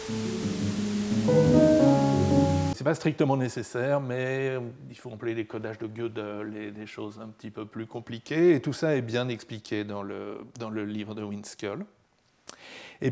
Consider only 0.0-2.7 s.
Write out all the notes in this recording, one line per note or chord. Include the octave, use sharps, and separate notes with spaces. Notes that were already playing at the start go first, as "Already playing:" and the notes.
Already playing: A4
A2
F#3
G#2
G#2
G#3
G#3
A2
D#3 B4
E2
D#4
E2
C#3 C#4
G#3
F#2
D#3 C#4
F#2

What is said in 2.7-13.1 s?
ce n'est pas strictement nécessaire, mais il faut employer des codages de Gödel et des choses un petit peu plus compliquées. Et tout ça est bien expliqué dans le, dans le livre de Windskull. Et